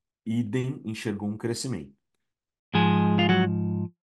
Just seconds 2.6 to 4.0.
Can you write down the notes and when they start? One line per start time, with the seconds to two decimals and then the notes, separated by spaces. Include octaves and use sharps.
2.74 G#2 F3 G#3 G#4
3.19 F4
3.29 F#3 F#4